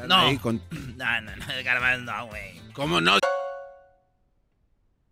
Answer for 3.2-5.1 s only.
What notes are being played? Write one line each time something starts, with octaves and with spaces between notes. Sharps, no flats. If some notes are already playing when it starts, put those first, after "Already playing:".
C#5 F5 F#5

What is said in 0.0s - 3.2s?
No. Con- No, no, no, garbanzo no, güey. ¿Cómo no?